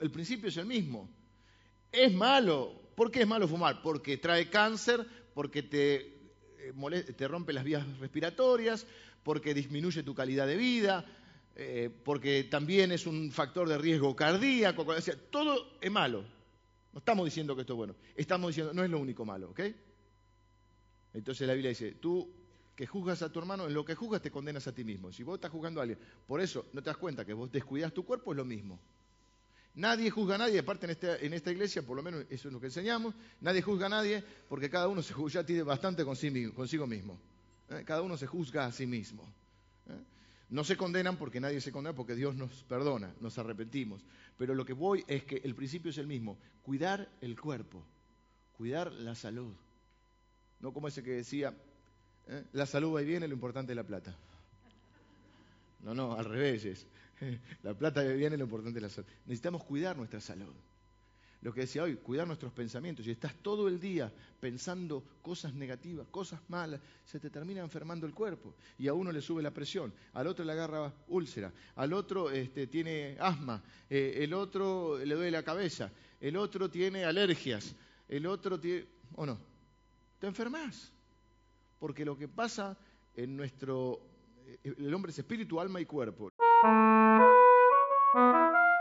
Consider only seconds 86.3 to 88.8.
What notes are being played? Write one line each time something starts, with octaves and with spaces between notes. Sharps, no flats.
A#4
A3
B4
C#5
C#5
B3
E4
F5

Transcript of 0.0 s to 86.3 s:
El principio es el mismo. Es malo. ¿Por qué es malo fumar? Porque trae cáncer, porque te te rompe las vías respiratorias, porque disminuye tu calidad de vida, eh, porque también es un factor de riesgo cardíaco. todo es malo. No estamos diciendo que esto es bueno. Estamos diciendo, no es lo único malo, ¿ok? Entonces la Biblia dice, tú que juzgas a tu hermano, en lo que juzgas te condenas a ti mismo. Si vos estás juzgando a alguien, por eso no te das cuenta que vos descuidas tu cuerpo, es lo mismo. Nadie juzga a nadie, aparte en esta, iglesia, por lo menos eso es lo que enseñamos, nadie juzga a nadie porque cada uno se ya tiene bastante consigo, mismo. ¿eh? Cada uno se juzga a sí mismo. ¿eh? No se condenan porque nadie se condena, porque Dios nos perdona, nos arrepentimos. Pero lo que voy es que el principio es el mismo, cuidar el cuerpo, cuidar la salud. No como ese que decía, ¿eh? la salud va y viene, lo importante es la plata. No, no, al revés. La plata que viene, lo importante es la salud. Necesitamos cuidar nuestra salud. Lo que decía hoy, cuidar nuestros pensamientos. Si estás todo el día pensando cosas negativas, cosas malas, se te termina enfermando el cuerpo. Y a uno le sube la presión, al otro le agarra úlcera, al otro este, tiene asma, eh, el otro le duele la cabeza, el otro tiene alergias, el otro tiene... ¿O no? Te enfermas. Porque lo que pasa en nuestro el hombre es espíritu, alma y cuerpo.